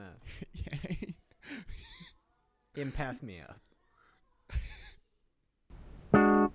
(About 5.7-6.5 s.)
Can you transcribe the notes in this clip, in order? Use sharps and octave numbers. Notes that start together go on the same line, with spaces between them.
G#3 D4 F#4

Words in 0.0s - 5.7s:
Uh, Yeah. He didn't me up.